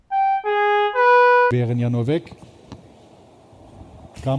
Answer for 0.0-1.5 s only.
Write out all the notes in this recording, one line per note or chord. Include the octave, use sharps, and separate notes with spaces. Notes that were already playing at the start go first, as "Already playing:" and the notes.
G5
G#4
B4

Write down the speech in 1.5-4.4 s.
wären ja nur weg. Kann